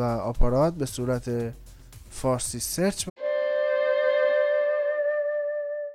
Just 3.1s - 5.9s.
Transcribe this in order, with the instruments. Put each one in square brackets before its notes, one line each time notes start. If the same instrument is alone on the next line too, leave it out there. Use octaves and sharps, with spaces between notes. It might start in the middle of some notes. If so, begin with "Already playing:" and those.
[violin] C5 [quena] D5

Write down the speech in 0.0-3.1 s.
آپارات به صورت فارسی سرچ